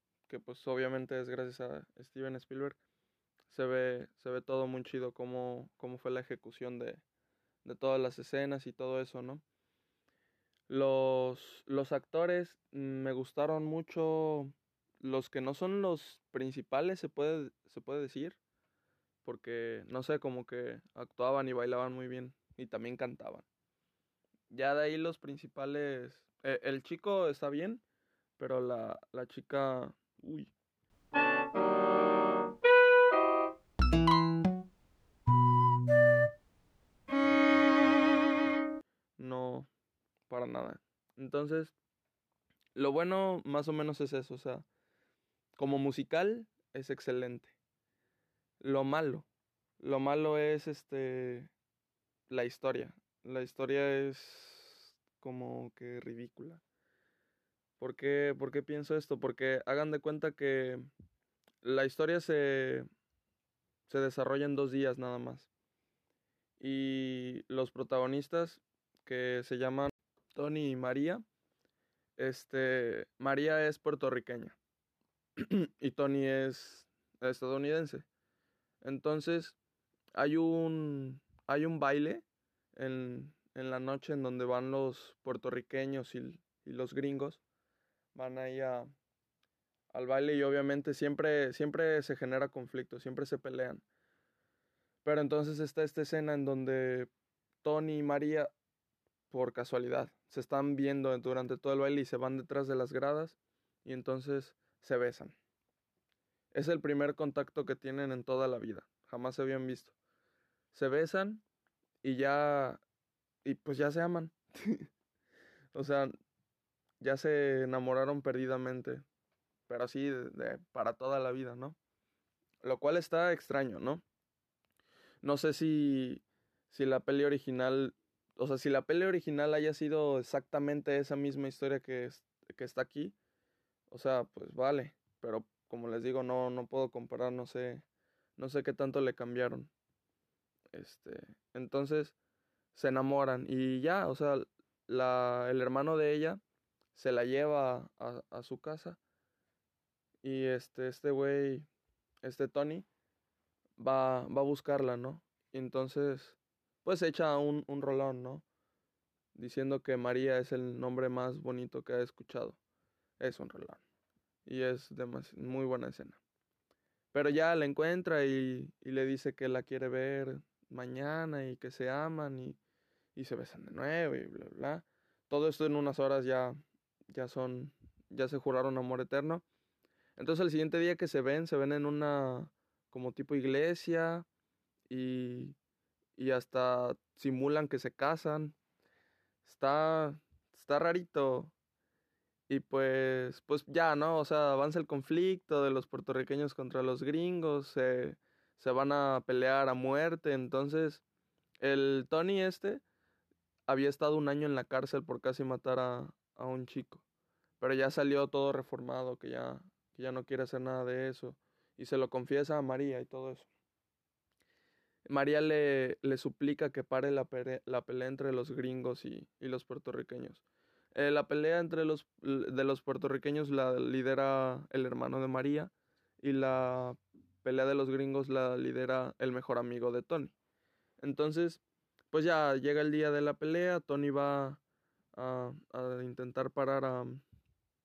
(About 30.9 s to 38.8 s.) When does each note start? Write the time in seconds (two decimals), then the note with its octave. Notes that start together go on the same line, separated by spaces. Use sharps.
31.14 B2 D3 C#4 D4 A5
31.55 D#3 F#3 G3 A#3 D4 D#4
32.64 B4
33.12 E4 F#4 G4 C5 D#5
33.79 B1 E6
33.93 E3
34.07 B5 C6
34.45 F#3
35.27 B2 B5
35.88 D5
37.11 C#4 D#4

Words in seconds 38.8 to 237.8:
no, para nada. Entonces, lo bueno más o menos es eso, o sea, como musical es excelente. Lo malo, lo malo es este la historia. La historia es como que ridícula. ¿Por qué, ¿Por qué pienso esto? Porque hagan de cuenta que la historia se, se desarrolla en dos días nada más. Y los protagonistas, que se llaman Tony y María. Este, María es puertorriqueña y Tony es estadounidense. Entonces, hay un, hay un baile en, en la noche en donde van los puertorriqueños y, y los gringos. Van ahí a, al baile y obviamente siempre, siempre se genera conflicto, siempre se pelean. Pero entonces está esta escena en donde Tony y María por casualidad. Se están viendo durante todo el baile y se van detrás de las gradas y entonces se besan. Es el primer contacto que tienen en toda la vida. Jamás se habían visto. Se besan y ya... y pues ya se aman. o sea, ya se enamoraron perdidamente. Pero así de, para toda la vida, ¿no? Lo cual está extraño, ¿no? No sé si, si la peli original o sea, si la peli original haya sido exactamente esa misma historia que, que está aquí, o sea, pues vale, pero como les digo, no, no puedo comparar, no sé, no sé qué tanto le cambiaron. Este, entonces se enamoran y ya, o sea, la, el hermano de ella se la lleva a, a su casa y este, este güey, este Tony, va, va a buscarla, ¿no? Y entonces, pues echa un, un rolón, ¿no? Diciendo que María es el nombre más bonito que ha escuchado. Es un rolón. Y es muy buena escena. Pero ya la encuentra y, y, le dice que la quiere ver mañana y que se aman y, y se besan de nuevo y bla, bla. Todo esto en unas horas ya, ya son, ya se juraron amor eterno. Entonces el siguiente día que se ven, se ven en una como tipo iglesia y, y hasta simulan que se casan. Está, está rarito. Y pues, pues ya, ¿no? O sea, avanza el conflicto de los puertorriqueños contra los gringos, se, se van a pelear a muerte. Entonces, el Tony este había estado un año en la cárcel por casi matar a, a un chico. Pero ya salió todo reformado, que ya, que ya no quiere hacer nada de eso. Y se lo confiesa a María y todo eso. María le, le suplica que pare la, la pelea entre los gringos y, y los puertorriqueños. Eh, la pelea entre los de los puertorriqueños la lidera el hermano de María y la pelea de los gringos la lidera el mejor amigo de Tony. Entonces, pues ya llega el día de la pelea, Tony va a, a intentar parar a,